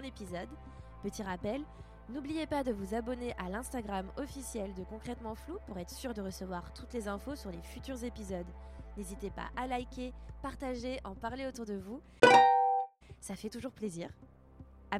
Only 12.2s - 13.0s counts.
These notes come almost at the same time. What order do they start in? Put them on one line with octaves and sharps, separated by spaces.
B4 B5 G5 A#5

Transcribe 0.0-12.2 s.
l'épisode. Petit rappel, n'oubliez pas de vous abonner à l'Instagram officiel de Concrètement Flou pour être sûr de recevoir toutes les infos sur les futurs épisodes. N'hésitez pas à liker, partager, en parler autour de vous,